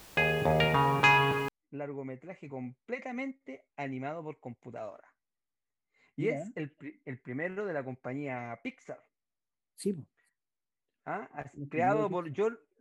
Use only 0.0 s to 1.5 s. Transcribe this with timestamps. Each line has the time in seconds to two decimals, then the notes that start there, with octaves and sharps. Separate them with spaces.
0.17 D#2 G#4
0.45 D#2
0.60 A#4
0.74 C#3
1.03 C#3 G#4